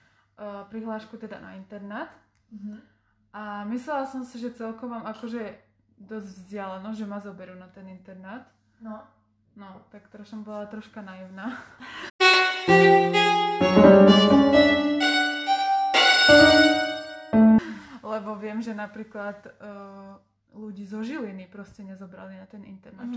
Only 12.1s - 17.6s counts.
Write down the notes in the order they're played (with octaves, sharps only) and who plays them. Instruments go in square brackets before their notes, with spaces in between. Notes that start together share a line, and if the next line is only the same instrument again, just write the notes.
[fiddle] F#4
[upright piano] F3 [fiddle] G4
[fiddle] G#4
[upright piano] F#3 [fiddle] C#5
[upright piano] G#3
G3
[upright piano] G#3 [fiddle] D5
[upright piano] C#4
[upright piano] D4 [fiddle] E5
[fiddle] F#5
G5
F#5
[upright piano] D4
D#4
A3